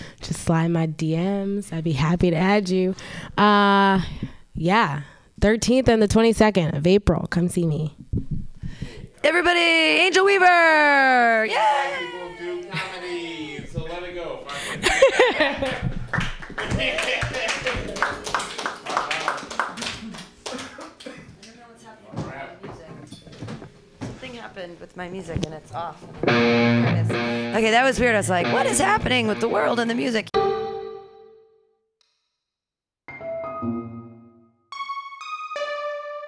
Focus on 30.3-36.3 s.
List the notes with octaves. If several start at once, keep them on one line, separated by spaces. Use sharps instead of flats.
G4 A4
C7
E5
D#6
A#2
C#6
D#6
D5